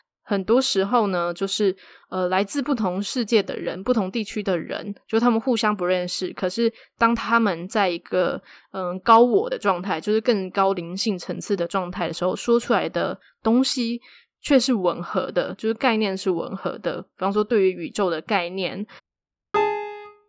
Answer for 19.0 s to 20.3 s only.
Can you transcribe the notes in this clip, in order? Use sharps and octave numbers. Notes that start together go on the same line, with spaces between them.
G#4 A5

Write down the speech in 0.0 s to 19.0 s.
很多时候呢，就是呃来自不同世界的人、不同地区的人，就他们互相不认识，可是当他们在一个嗯、高我的状态，就是更高灵性层次的状态的时候，说出来的东西却是吻合的，就是概念是吻合的。比方说，对于宇宙的概念，